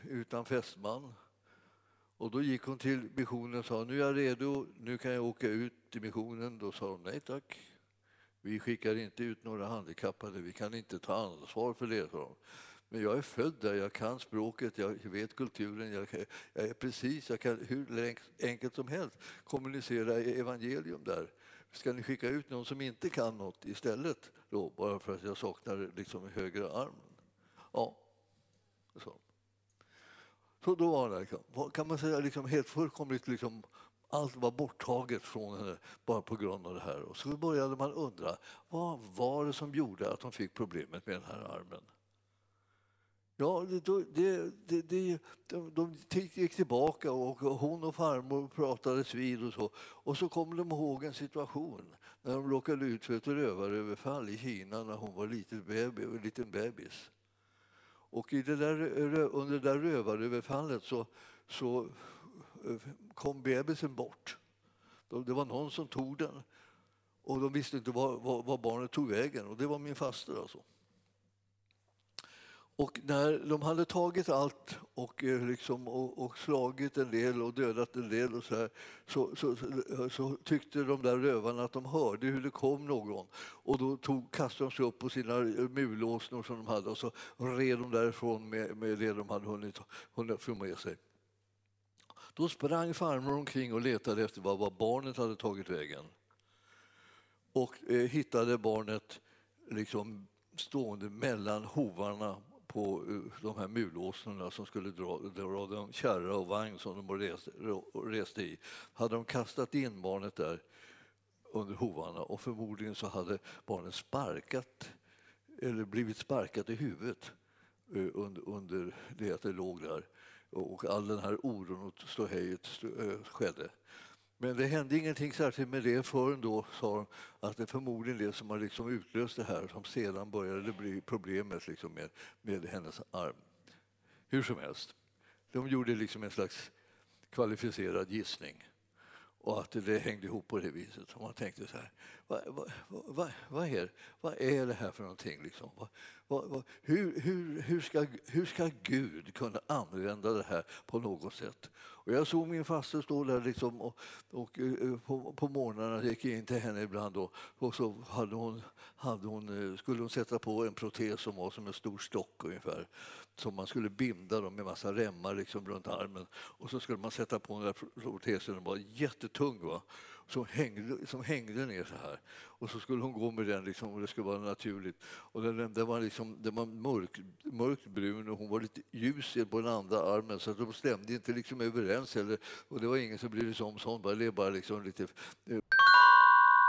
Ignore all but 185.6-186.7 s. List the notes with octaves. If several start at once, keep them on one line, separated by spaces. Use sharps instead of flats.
G6
C#6
F#6
B5
C6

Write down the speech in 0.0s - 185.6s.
utan fästman. Och då gick hon till missionen och sa nu är jag redo, nu kan jag åka ut till missionen. Då sa de nej tack, vi skickar inte ut några handikappade, vi kan inte ta ansvar för det. sa de. Men jag är född där, jag kan språket, jag vet kulturen, jag, jag är precis, jag kan hur enkelt som helst kommunicera e-, evangelium där. Ska ni skicka ut någon som inte kan något istället då, bara för att jag saknar liksom högra armen? Ja, så. Så då var det, liksom, kan man säga, liksom helt fullkomligt liksom allt var borttaget från henne bara på grund av det här. Och så började man undra vad var det som gjorde att hon fick problemet med den här armen. Ja, det, det, det, det, de, de gick tillbaka och hon och farmor pratades vid och så. Och så kom de ihåg en situation när de råkade ut för ett rövaröverfall i Kina när hon var liten, baby, liten bebis. Och i det där, under det där rövaröverfallet så, så eh, kom bebisen bort. Det var någon som tog den och de visste inte var, var, var barnet tog vägen och det var min faster alltså. Och när de hade tagit allt och, eh, liksom, och, och, slagit en del och dödat en del och så, här, så, så, så, så, tyckte de där rövarna att de hörde hur det kom någon. Och då tog, kastade de sig upp på sina eh, mulåsnor som de hade och så red de därifrån med, med det de hade hunnit, hunnit få med sig. Då sprang farmor omkring och letade efter vad barnet hade tagit vägen. Och eh, hittade barnet liksom stående mellan hovarna på eh, de här mulåsnorna som skulle dra, dra dem kärra och vagn som de reste, reste i. Hade de kastat in barnet där under hovarna och förmodligen så hade barnet sparkat eller blivit sparkat i huvudet eh, under, under det att det låg där och all den här oron och ståhejet eh, skedde. Men det hände ingenting särskilt med det förrän då sa de att det är förmodligen det som har liksom utlöst det här som sedan började bli problemet liksom med, med hennes arm. Hur som helst, de gjorde liksom en slags kvalificerad gissning och att det hängde ihop på det viset. Och man tänkte så här, vad, vad, vad, vad, är, vad är det här för någonting? Liksom? Hur, hur, hur, ska, hur ska Gud kunna använda det här på något sätt? Och jag såg min faster stå där liksom och, och, eh, på, på morgnarna, gick in till henne ibland då, och så hade hon, hade hon, eh, skulle hon sätta på en protes som var som en stor stock ungefär, som man skulle binda dem med massa remmar liksom runt armen. Och så skulle man sätta på den där protesen, den var jättetung. Va? Som hängde, som hängde ner så här. Och så skulle hon gå med den liksom, och det skulle vara naturligt. Och den, den var, liksom, den var mörk, mörkt brun och hon var lite ljus på den andra armen så att de stämde inte liksom överens. Eller, och det var ingen som brydde sig om sånt. Det var bara, liksom lite, eh,